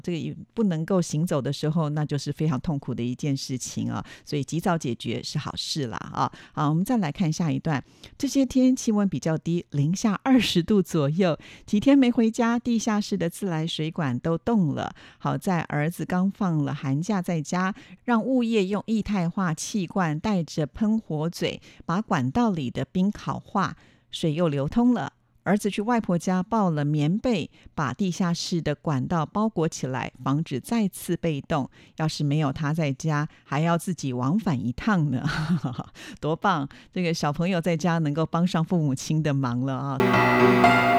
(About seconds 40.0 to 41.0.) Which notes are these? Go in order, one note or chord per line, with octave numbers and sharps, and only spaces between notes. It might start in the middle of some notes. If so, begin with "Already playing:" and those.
Already playing: B1 B2 G3
B1
B2 G3
B1 F5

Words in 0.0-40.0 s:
这个不能够行走的时候，那就是非常痛苦的一件事情啊。所以及早解决是好事啦啊。好，我们再来看下一段，这些天气温。比较低，零下二十度左右。几天没回家，地下室的自来水管都冻了。好在儿子刚放了寒假在家，让物业用液态化气罐带着喷火嘴，把管道里的冰烤化，水又流通了。儿子去外婆家抱了棉被，把地下室的管道包裹起来，防止再次被冻。要是没有他在家，还要自己往返一趟呢，多棒！这个小朋友在家能够帮上父母亲的忙了啊！